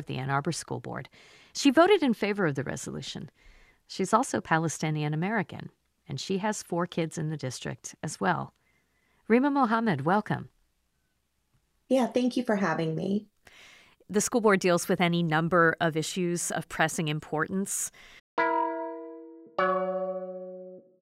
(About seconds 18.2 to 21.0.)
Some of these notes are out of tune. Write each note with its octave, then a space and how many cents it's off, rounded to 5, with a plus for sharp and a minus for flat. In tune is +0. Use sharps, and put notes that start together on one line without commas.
E4 +0 A#4 +25
F#3 -10 C#5 +40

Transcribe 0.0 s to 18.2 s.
the Ann Arbor School Board. She voted in favor of the resolution. She's also Palestinian American, and she has four kids in the district as well. Rima Mohammad, welcome. Yeah, thank you for having me. The school board deals with any number of issues of pressing importance.